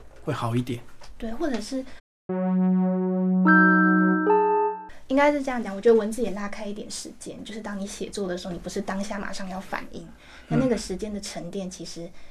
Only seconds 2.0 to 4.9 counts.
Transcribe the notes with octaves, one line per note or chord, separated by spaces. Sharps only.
F#3
D#4 E6 G6
G#4 A5